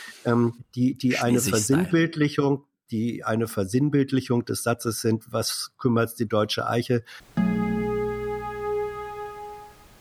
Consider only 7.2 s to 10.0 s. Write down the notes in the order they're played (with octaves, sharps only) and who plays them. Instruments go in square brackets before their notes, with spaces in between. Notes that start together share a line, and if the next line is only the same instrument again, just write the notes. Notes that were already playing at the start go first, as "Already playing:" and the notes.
[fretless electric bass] B1 F#3 A3 [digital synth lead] G#4